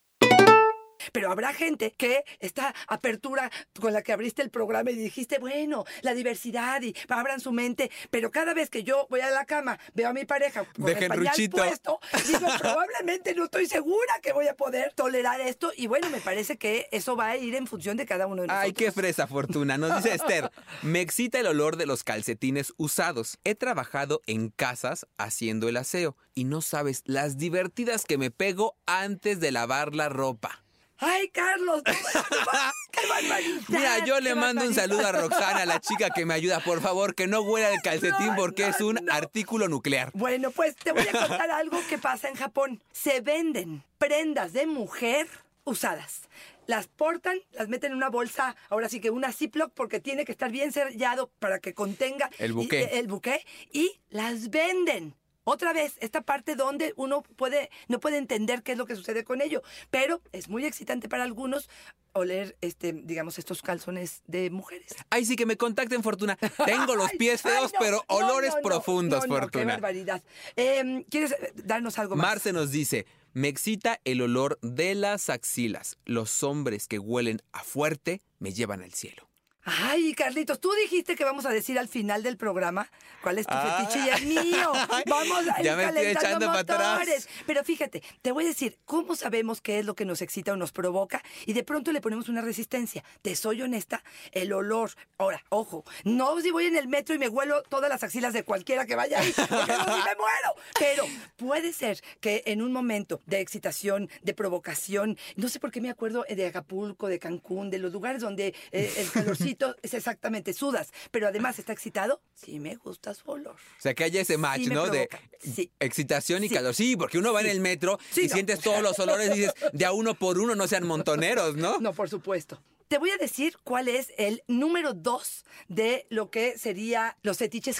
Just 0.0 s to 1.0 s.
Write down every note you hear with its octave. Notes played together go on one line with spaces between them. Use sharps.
B4
F#5
G4
A4